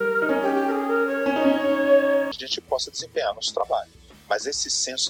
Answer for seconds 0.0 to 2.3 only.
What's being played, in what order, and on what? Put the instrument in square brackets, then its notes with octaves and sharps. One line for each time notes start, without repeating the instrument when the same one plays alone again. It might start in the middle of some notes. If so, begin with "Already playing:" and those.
Already playing: [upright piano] G3 [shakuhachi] A#4
[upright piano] D#4
C#4
[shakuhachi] G4
G4
A#4
G#4
A#4
C#5
[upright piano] C#4
D#4
C#4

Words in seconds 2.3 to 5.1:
gente possa desempenhar nosso trabalho. Mas esse senso,